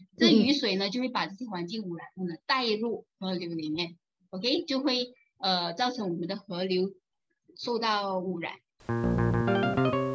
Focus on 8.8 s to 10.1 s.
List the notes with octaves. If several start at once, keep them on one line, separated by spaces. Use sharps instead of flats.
A#2
A#1
A#2
A#2
G3 F5
G5
C3 F5
C3 F5
D#5
C3 C#5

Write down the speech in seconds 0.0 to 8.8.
这雨水呢就会把这些环境污染物呢带入河流里面，OK，就会呃造成我们的河流 受到污染。